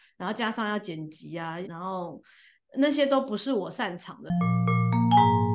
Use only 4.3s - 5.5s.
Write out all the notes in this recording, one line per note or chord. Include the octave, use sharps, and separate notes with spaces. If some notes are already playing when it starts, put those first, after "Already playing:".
Already playing: F3
A#2
A#2
A#3
G#5
G#2 A#5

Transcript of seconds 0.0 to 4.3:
然后加上要剪辑啊，然后那些都不是我擅长的。